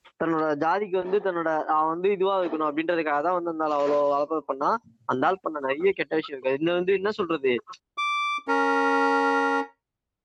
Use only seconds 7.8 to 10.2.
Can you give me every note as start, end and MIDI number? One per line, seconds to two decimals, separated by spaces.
7.98 8.37 86
8.48 9.60 61
8.48 9.60 70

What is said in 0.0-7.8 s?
தன்னோட ஜாதிக்கு வந்து தன்னோட அவன் வந்து இதுவா இருக்கணும் அப்படின்றதுக்காக தான் வந்து அந்த அவ்வளவு வளர்ப்பு பண்ணா. அந்த ஆள் பண்ண நிறைய கெட்ட விஷயம் இருக்கு. இதுல வந்து என்ன சொல்றது?